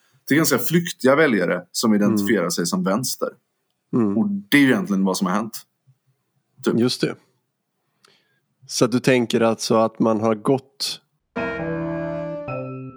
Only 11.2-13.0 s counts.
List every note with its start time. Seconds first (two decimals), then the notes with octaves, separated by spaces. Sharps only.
11.36 F1 C2 A#4 D#7
11.59 E3 D4
12.48 C3 E6 D#7